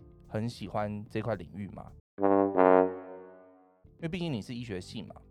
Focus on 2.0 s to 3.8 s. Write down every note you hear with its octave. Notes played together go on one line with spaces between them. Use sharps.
G2
F#2